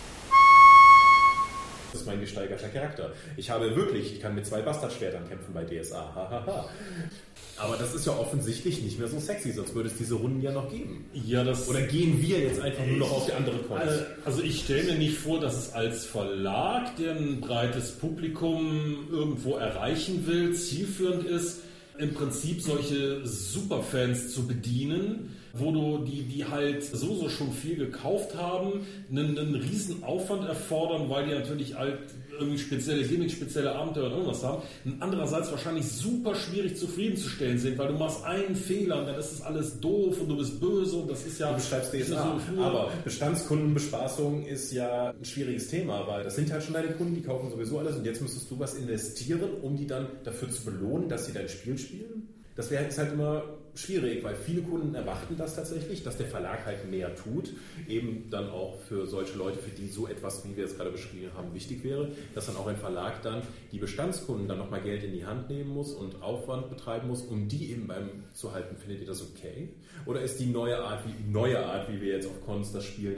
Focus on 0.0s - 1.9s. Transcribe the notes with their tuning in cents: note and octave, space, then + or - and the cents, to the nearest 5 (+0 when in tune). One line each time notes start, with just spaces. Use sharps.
C#6 -20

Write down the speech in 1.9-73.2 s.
ist mein gesteigerter Charakter. Ich habe wirklich, ich kann mit zwei Bastardschwertern kämpfen bei DSA. Hahaha. Aber das ist ja offensichtlich nicht mehr so sexy, sonst würde es diese Runden ja noch geben. Ja, das. Oder gehen wir jetzt einfach nur noch auf die andere Cons? Also, also ich stelle mir nicht vor, dass es als Verlag, der ein breites Publikum irgendwo erreichen will, zielführend ist, im Prinzip solche Superfans zu bedienen, wo du die, die halt so, so schon viel gekauft haben, einen, einen riesen Aufwand erfordern, weil die natürlich halt irgendwie spezielle Gimmicks, spezielle Abenteuer und irgendwas haben. Und andererseits wahrscheinlich super schwierig zufriedenzustellen sind, weil du machst einen Fehler und dann ist das alles doof und du bist böse und das ist ja... Du beschreibst DSA, so aber Bestandskundenbespaßung ist ja ein schwieriges Thema, weil das sind halt schon deine Kunden, die kaufen sowieso alles und jetzt müsstest du was investieren, um die dann dafür zu belohnen, dass sie dein Spiel spielen. Das wäre jetzt halt immer schwierig, weil viele Kunden erwarten das tatsächlich, dass der Verlag halt mehr tut. Eben dann auch für solche Leute, für die so etwas, wie wir es gerade beschrieben haben, wichtig wäre, dass dann auch ein Verlag dann die Bestandskunden dann nochmal Geld in die Hand nehmen muss und Aufwand betreiben muss, um die eben beim zu halten. Findet ihr das okay? Oder ist die neue Art, wie neue Art, wie wir jetzt auf Cons das Spielen